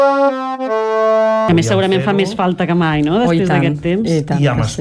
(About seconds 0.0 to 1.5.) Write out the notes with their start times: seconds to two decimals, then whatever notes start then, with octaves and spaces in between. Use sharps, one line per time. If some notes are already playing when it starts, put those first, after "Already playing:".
Already playing: C#4
0.27 C4
0.59 C4
0.67 A3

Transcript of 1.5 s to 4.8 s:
A més, segurament fa més falta que mai, no?, Oh, després tant, d'aquest temps. i tant. I amb que sí.